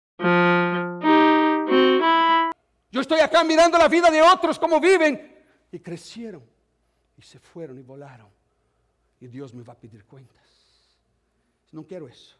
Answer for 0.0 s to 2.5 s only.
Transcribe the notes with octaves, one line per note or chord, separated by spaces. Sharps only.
F3
D#4 G4
C4 F#4
E4 B5